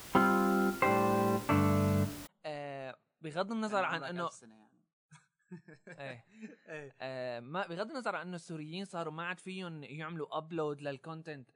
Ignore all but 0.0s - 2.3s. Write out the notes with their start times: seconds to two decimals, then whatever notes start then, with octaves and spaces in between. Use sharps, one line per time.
0.15 G3 C4 F4
0.82 A2 G3 D4 G4 C5
1.49 G2 D3 A3 D4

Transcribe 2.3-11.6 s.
آه بغض النظر عن إنه يعني. إيه. آه ما بغض النظر عن إنه السوريين صاروا ما عاد فيهم يعملوا upload لل content